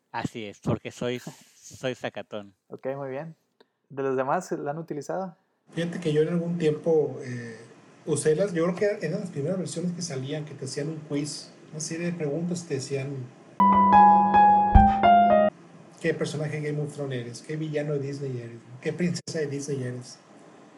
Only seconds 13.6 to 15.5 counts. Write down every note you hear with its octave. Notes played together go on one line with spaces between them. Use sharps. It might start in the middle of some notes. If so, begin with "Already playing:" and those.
Already playing: G3 B5
B5
G#5
G#5
G#3 G5
F5
D#5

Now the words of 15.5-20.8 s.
qué personaje de Game of Thrones eres, qué villano de Disney eres, qué princesa de Disney eres.